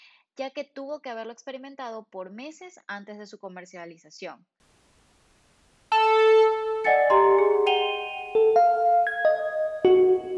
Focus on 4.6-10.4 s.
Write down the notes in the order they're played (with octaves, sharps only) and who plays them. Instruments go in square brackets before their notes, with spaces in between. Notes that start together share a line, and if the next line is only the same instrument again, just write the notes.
[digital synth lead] A4
[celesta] D5 D#5 F#5 G#5 A6 C#7
G4 D#5 A#5 C6
G#4
F#5 G5 D#7 F7 G7
[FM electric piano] A4
F5
G#6
D#5
F#4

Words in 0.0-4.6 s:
ya que tuvo que haberlo experimentado por meses antes de su comercialización.